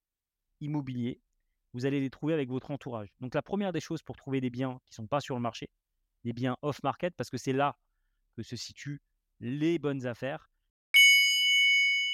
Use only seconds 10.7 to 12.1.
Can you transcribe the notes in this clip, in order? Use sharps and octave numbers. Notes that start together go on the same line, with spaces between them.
C#7 F#7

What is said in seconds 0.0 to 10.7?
immobiliers, vous allez les trouver avec votre entourage. Donc la première des choses pour trouver des biens qui ne sont pas sur le marché, des biens off-market, parce que c'est là que se situent les bonnes affaires,